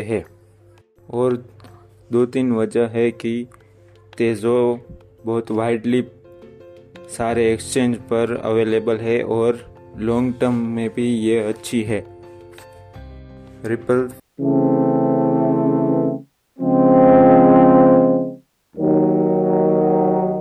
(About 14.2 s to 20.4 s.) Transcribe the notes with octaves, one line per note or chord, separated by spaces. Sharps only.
C#3 E3 A3 C4
C#3 F3 G#3 C4
D#2 D#3 F#3